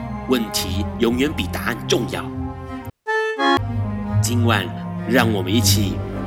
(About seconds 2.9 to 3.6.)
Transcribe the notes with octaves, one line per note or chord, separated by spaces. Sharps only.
A4 A5
C#4 F4 G#4 G#5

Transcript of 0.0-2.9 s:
问题永远比答案重要。